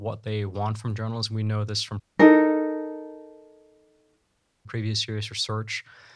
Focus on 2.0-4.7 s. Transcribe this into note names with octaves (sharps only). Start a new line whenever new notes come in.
D#4 A4 A#4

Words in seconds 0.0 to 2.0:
what they want from journalism. We know this from